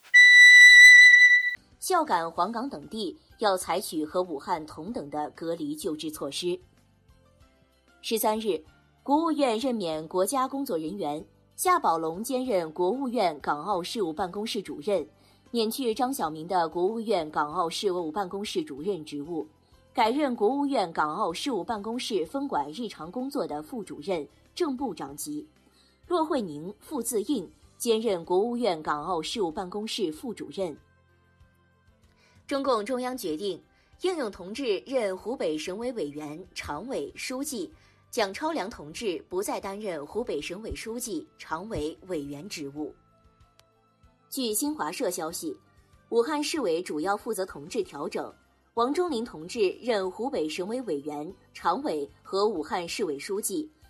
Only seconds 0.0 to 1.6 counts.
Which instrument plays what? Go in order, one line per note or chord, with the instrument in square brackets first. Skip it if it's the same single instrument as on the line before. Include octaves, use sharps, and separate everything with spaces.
[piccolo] B6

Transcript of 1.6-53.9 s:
孝感、黄冈等地要采取和武汉同等的隔离救治措施。十三日，国务院任免国家工作人员夏宝龙兼任国务院港澳事务办公室主任，免去张晓明的国务院港澳事务办公室主任职务，改任国务院港澳事务办公室分管日常工作的副主任、正部长级。骆惠宁、傅自应兼任国务院港澳事务办公室副主任。中共中央决定，应勇同志任湖北省委委员、常委、书记。蒋超良同志不再担任湖北省委书记、常委、委员职务。据新华社消息，武汉市委主要负责同志调整，王忠林同志任湖北省委委员、常委和武汉市委书记，